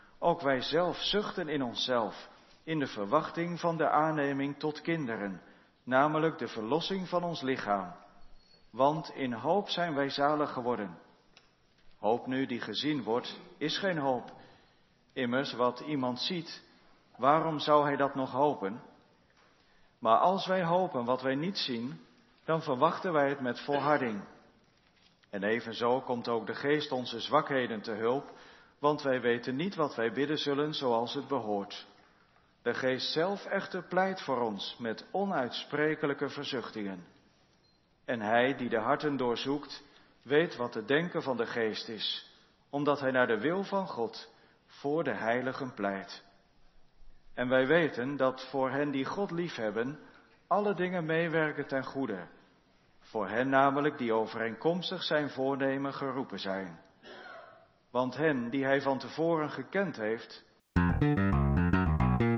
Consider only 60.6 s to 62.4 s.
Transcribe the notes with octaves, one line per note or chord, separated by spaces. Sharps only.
F2
D#1
D3
G2
C#2
F2
F#2
D#2
B1
A#2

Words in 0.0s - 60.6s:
ook wij zelf zuchten in onszelf, in de verwachting van de aanneming tot kinderen, namelijk de verlossing van ons lichaam. Want in hoop zijn wij zalig geworden. Hoop nu die gezien wordt, is geen hoop. Immers, wat iemand ziet, waarom zou hij dat nog hopen? Maar als wij hopen wat wij niet zien, dan verwachten wij het met volharding. En evenzo komt ook de geest onze zwakheden te hulp, want wij weten niet wat wij bidden zullen zoals het behoort. De geest zelf echter pleit voor ons met onuitsprekelijke verzuchtingen. En hij die de harten doorzoekt, weet wat de denken van de geest is, omdat hij naar de wil van God voor de heiligen pleit. En wij weten dat voor hen die God liefhebben, alle dingen meewerken ten goede. Voor hen namelijk die overeenkomstig zijn voornemen geroepen zijn. Want hen die hij van tevoren gekend heeft,